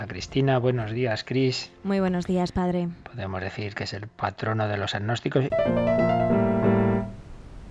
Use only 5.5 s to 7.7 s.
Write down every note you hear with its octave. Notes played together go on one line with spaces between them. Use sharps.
E5
D5
A#2 F3 A#3 C5
D5
E5
A#2 F3 A#3 E5
F5
E5
A2 G3 A#3
A2 G3 A#3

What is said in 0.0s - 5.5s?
a Cristina. Buenos días, Cris. Muy buenos días, Padre. Podemos decir que es el patrono de los agnósticos